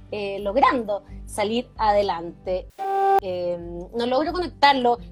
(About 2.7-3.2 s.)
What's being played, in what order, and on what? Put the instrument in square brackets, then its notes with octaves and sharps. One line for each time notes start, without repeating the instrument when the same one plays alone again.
[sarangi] G4